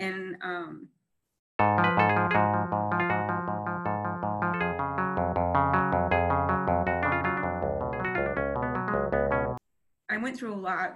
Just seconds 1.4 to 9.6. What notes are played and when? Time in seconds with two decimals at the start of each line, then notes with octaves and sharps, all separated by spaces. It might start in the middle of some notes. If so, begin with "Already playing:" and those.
1.59 G#2 A4
1.78 F3
1.84 B4
1.97 G#2 A4
2.09 G#4
2.17 F3
2.31 G#4
2.35 G#2 F#4
2.54 F3
2.72 G#2
2.92 F3
3.00 F4
3.10 G#2 F#4
3.29 F3
3.48 G#2
3.67 F3
3.86 G#2 A4
4.05 F3
4.23 G#2
4.42 F3
4.54 A4
4.61 F2 G#4
4.79 C#3
4.98 F#3
5.17 F2
5.36 F2
5.55 C#3
5.74 F#3
5.92 F2
6.11 F2 G#4
6.30 C#3
6.49 F#3
6.68 F2
6.87 F2 F#4
7.03 C#3 D4
7.12 F4
7.24 F#3 F4
7.37 D4
7.43 F2
7.62 C#2
7.81 B2
7.93 G#4
8.00 F#3 F#4
8.15 C#2 F4
8.26 D4
8.37 C#2 C#4
8.56 B2
8.63 B3
8.75 F#3
8.88 G#3
8.94 C#2
9.12 C#2 B3
9.31 B2 C#4